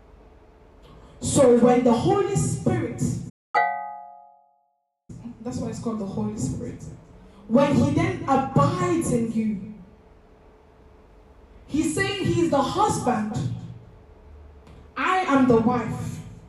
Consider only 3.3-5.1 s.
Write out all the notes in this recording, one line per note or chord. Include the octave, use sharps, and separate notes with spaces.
C#5 F5 F#5 G#5 D#6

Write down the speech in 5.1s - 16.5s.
that's why it's called the Holy Spirit, when he then abides in you, he's saying he's the husband. I am the wife.